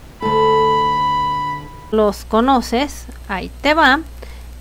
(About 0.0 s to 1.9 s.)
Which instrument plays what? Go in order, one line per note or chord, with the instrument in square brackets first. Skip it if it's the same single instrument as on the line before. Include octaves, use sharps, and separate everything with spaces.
[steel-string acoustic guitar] D2 A4 [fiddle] B5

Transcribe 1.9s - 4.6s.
los conoces, ahí te va,